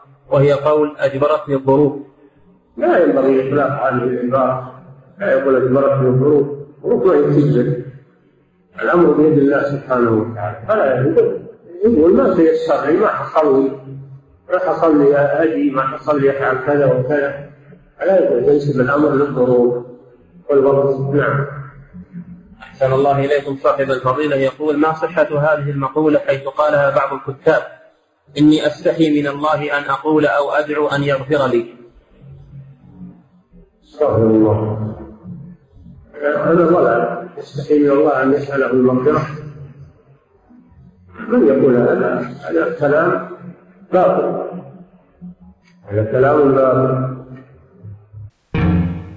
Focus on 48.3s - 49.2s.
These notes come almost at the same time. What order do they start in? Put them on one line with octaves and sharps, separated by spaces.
D#3 G#2 F2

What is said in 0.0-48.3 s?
وهي قول أجبرتني الظروف. لا ينبغي إطلاق هذه العبارة لا يقول أجبرتني الظروف. الظروف يكذب الأمر بيد الله سبحانه وتعالى. فلا يقول ما تيسر لي ما حصل لي ما حصل لي أجي ما حصل لي أفعل كذا وكذا. لا يقول ينسب الأمر للظروف والوقت نعم. أحسن الله إليكم. صاحب الفضيلة يقول ما صحة هذه المقولة حيث قالها بعض الكتاب؟ إني أستحي من الله أن أقول أو أدعو أن يغفر لي. استغفر الله هذا ضلال. يستحي من الله أن يسأله المغفرة من يقول هذا؟ هذا كلام باطل. هذا كلام باطل.